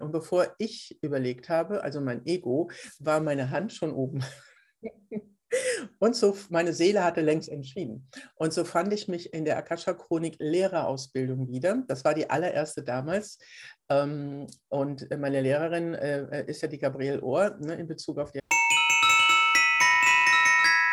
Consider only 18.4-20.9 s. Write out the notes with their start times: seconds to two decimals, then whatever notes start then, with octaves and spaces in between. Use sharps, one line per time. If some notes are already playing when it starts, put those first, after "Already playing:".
18.51 A#5 C#7 E7
18.70 D#7 F#7
18.77 E6
18.90 C#7 E7
19.03 E6
19.09 C#7 E7
19.19 F#7
19.29 E6 C#7 E7
19.55 E6 B6 D#7
19.80 B5 A#6 C#7
20.03 E7
20.06 B5 B6 D#7
20.26 A#6 C#7
20.33 E6
20.45 A#6 C#7
20.59 E6
20.64 G#6 B6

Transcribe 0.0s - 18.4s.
Und bevor ich überlegt habe, also mein Ego, war meine Hand schon oben. Und so, meine Seele hatte längst entschieden. Und so fand ich mich in der Akasha-Chronik Lehrerausbildung wieder. Das war die allererste damals. Ähm, und meine Lehrerin äh, ist ja die Gabriele Ohr ne, in Bezug auf die